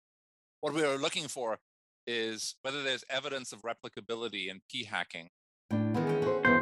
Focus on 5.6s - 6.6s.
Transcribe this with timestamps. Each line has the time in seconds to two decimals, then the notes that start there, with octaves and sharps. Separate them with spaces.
5.71 A2 D4 G5
5.94 D#3 E3 G#3 B3
6.07 C#4 G5
6.22 F#4 A4 C5
6.45 E2 G2 E3 B3 C5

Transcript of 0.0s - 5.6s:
what we are looking for is whether there's evidence of replicability and p hacking